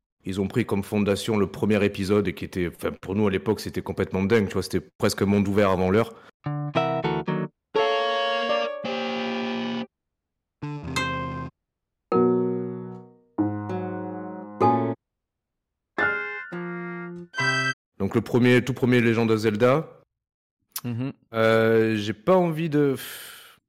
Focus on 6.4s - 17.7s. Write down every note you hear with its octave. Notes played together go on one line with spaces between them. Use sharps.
D3
C3 E3 A#4 E5 F#5
D2 E3 F#4 A4 A#4
D3 D#3 F#3 A#3
A4 A#4 C#5 F5
D5
A#3 G4 C5
D3
E2 C3
C5
B2 F#3 A#4
G#2
F#3
A#2 A3 C#4 F#4 A4 G#5
G#4 C5 F6 F#6 A6
F3 A#3
C3 E5 B5 C6 G6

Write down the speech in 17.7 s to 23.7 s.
Donc le premier, tout premier Legend of Zelda. Mhm. Euh, j'ai pas envie de.